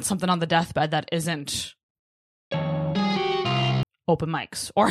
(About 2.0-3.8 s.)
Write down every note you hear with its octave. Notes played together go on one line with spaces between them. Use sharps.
F2 D#3 C#5
F3 G3 G#4 G#5
F#4 G4
C2 F4